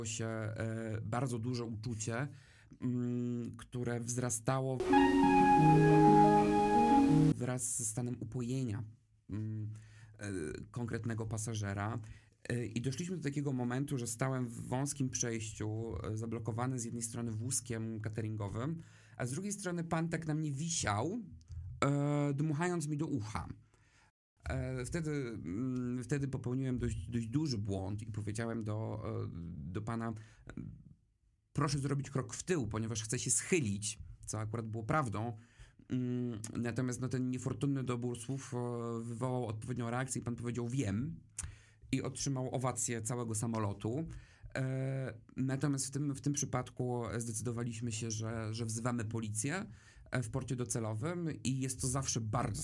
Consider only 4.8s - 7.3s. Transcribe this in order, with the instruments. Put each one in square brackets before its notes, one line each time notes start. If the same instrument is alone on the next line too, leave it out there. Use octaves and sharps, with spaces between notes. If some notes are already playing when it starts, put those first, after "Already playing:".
Already playing: [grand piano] F#4
[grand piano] C#4 [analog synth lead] G#5
[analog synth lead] A#5
[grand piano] C#4
[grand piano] F#3 [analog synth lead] G#5
[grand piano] F#3
D#3
G#4
D#4
G#3
D#5
D#4
D#4
A#3
C#4
D#3